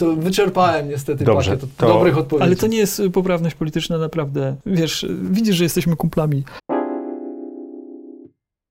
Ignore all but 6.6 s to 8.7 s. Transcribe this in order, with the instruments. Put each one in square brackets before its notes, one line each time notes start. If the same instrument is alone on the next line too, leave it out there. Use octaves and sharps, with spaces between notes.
[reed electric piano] C4 D4 E4 F4 G4 G#4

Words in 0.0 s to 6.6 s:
To wyczerpałem niestety Dobrze, pakiet to... dobrych odpowiedzi. Ale to nie jest poprawność polityczna, naprawdę. Wiesz, widzisz, że jesteśmy kumplami